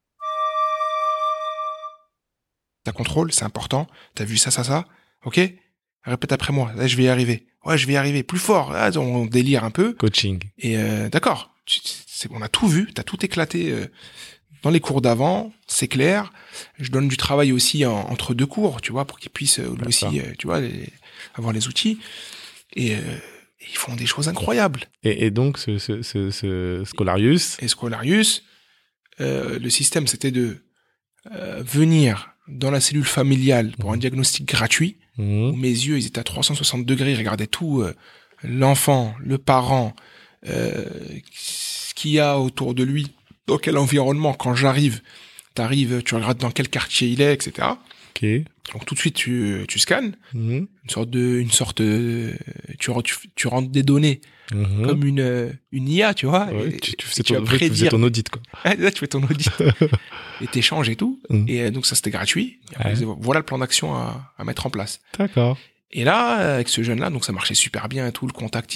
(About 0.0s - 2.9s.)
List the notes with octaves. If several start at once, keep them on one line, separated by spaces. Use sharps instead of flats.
D#5 D6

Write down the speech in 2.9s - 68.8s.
t'as contrôle, c'est important. T'as vu ça, ça, ça Ok? Répète après moi. Là, je vais y arriver. Ouais, je vais y arriver. Plus fort. Là, on délire un peu. Coaching. Et euh, d'accord, on a tout vu, t'as tout éclaté euh, dans les cours d'avant, c'est clair. Je donne du travail aussi en- entre deux cours, tu vois, pour qu'ils puissent euh, aussi, euh, tu vois, les- avoir les outils. Et euh, ils font des choses incroyables. Et, et donc, ce, ce, ce, ce Scholarius, Et Scholarius, euh, le système, c'était de euh, venir dans la cellule familiale pour un diagnostic gratuit, mhm, où mes yeux, ils étaient à 360 degrés, ils regardaient tout, euh, l'enfant, le parent, euh, ce qu'il y a autour de lui, dans quel environnement, quand j'arrive, t'arrives, tu regardes dans quel quartier il est, etc. ok, Donc tout de suite, tu, tu scannes, mhm, une sorte de, une sorte de, tu, re- tu, tu rentres des données, mhm. comme une, euh, une IA, tu vois, Ouais, et- tu, tu et tu ton, tu audit, quoi. Là, tu fais ton audit. et t'échanges et tout. Mhm. Et euh, donc ça, c'était gratuit. Et après, Ouais. ils disaient, voilà le plan d'action à, à mettre en place. D'accord. Et là, euh, avec ce jeune-là, donc ça marchait super bien et tout, le contact